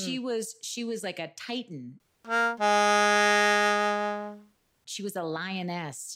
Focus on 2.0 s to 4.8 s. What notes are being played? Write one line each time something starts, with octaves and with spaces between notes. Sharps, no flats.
A#3
G#3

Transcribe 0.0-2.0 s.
she was she was like a titan.